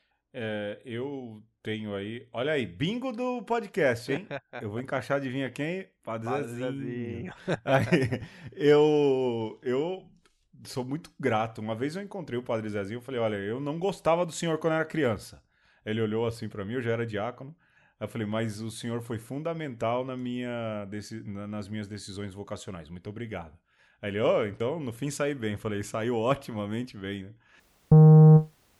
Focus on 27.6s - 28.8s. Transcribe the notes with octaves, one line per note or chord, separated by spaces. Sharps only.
D#3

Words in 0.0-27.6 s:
É, eu tenho aí. Olha aí, bingo do podcast, hein? Eu vou encaixar de vir quem? Padre, Padre Zezinho. Aí, eu, eu sou muito grato. Uma vez eu encontrei o Padre Zezinho e falei: Olha, eu não gostava do senhor quando era criança. Ele olhou assim para mim, eu já era diácono. Eu falei, mas o senhor foi fundamental na minha, nas minhas decisões vocacionais. Muito obrigado. Aí ele, oh, então no fim saí bem. Eu falei, saiu otimamente bem, né?